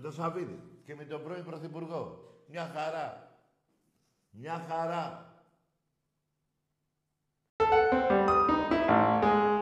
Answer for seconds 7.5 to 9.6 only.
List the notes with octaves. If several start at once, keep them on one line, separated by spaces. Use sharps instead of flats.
A4
F#5
C4
G3
D#6
D#4
E4
A1
G#3